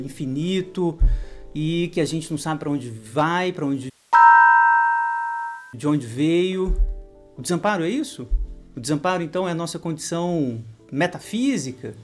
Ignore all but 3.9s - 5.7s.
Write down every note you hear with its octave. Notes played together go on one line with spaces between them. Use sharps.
A#5 B5 E6 G6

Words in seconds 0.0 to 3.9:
infinito, e que a gente não sabe para onde vai, para onde,